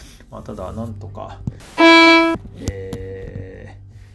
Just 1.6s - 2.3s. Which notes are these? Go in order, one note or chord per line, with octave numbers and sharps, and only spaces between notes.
E4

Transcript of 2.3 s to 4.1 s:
えー、